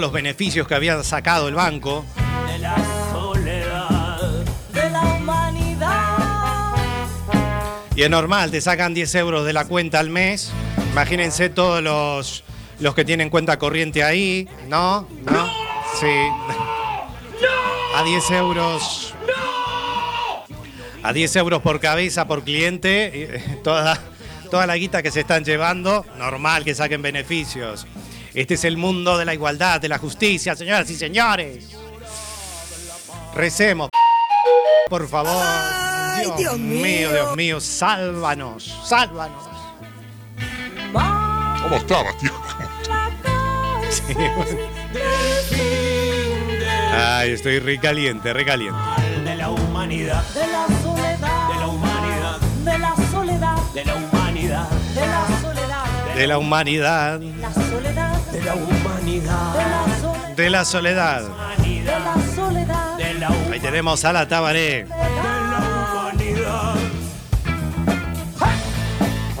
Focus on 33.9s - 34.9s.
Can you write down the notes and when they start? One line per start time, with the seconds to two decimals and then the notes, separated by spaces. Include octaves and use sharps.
33.93 A#5
34.29 G#5
34.45 B4
34.64 D#5